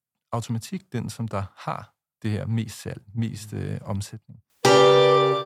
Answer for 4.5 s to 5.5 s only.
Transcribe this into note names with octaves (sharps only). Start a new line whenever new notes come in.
C#3 G4 A#4 B4 D5 D6